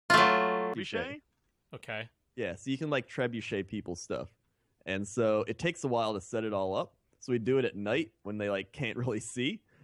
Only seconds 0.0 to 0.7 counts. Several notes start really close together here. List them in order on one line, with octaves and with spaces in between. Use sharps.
F4 A3 F#3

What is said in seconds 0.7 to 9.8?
trebuchet. Okay. Yeah, so you can like trebuchet people's stuff, and so it takes a while to set it all up. So we do it at night when they like can't really see.